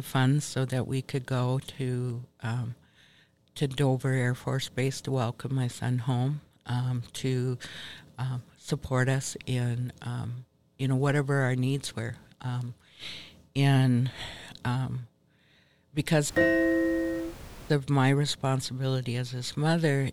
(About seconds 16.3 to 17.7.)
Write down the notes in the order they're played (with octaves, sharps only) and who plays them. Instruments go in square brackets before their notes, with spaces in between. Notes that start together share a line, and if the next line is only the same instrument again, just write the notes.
[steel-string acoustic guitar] E4 E5 [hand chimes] C5 A#6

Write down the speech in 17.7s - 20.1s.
of my responsibility as his mother